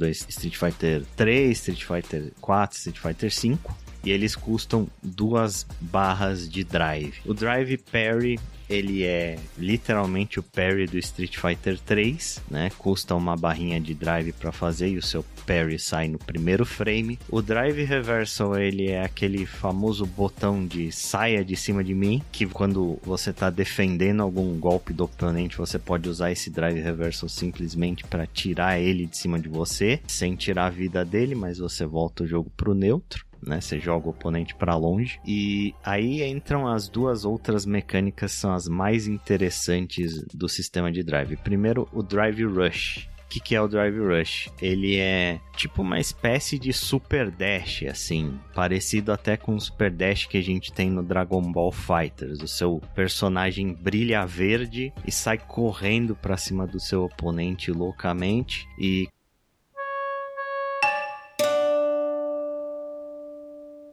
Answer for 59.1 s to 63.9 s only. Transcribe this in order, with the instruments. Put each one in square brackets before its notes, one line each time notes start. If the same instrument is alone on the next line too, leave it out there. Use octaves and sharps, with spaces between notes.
[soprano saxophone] C#5
C#5
[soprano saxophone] D5 [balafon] G#5
[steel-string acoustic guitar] D4 F#5